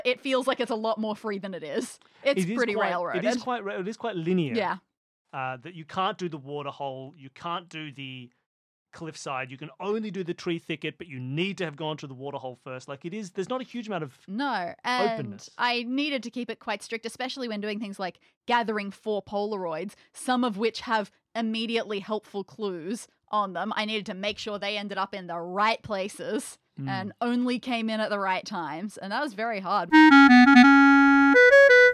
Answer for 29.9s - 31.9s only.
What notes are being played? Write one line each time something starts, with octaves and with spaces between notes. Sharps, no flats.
D#4
C#4
B3
C#4
B3
C#4
B4
C#5
B4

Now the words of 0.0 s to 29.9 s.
It feels like it's a lot more free than it is. It's It is pretty quite, railroaded. It is quite. It is quite linear. yeah. Uh, that you can't do the water hole. You can't do the cliffside. You can only do the tree thicket, but you need to have gone to the water hole first. Like it is. There's not a huge amount of. No, and Openness. I needed to keep it quite strict, especially when doing things like gathering four Polaroids, some of which have immediately helpful clues on them. I needed to make sure they ended up in the right places Mm. and only came in at the right times. And that was very hard.